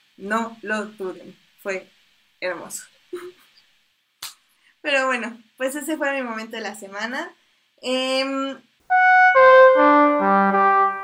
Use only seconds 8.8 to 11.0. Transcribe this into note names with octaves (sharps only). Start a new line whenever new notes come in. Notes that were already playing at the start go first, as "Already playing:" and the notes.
F#5
C5
D4
G3
G4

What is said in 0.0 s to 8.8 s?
no lo duden, fue hermoso. Pero bueno, pues ese fue mi momento de la semana. Em,